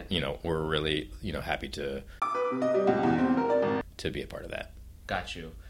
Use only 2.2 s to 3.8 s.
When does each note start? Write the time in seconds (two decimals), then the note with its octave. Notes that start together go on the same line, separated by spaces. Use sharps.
2.22 D6
2.35 B4
2.50 C3
2.62 D#5
2.74 G3
2.87 C#2
3.03 E2
3.18 C4
3.37 A#4
3.50 D5
3.62 G#1